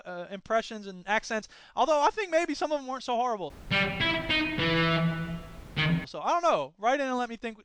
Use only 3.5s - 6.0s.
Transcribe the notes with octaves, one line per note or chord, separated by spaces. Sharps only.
G3
E4
D#4
E3
D#3